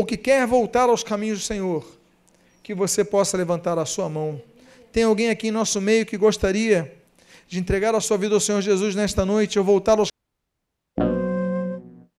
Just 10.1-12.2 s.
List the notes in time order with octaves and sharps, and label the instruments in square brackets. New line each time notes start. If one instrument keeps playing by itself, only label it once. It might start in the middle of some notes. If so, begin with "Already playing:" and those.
[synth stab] A#1 B2 [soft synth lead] F#3 [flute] C5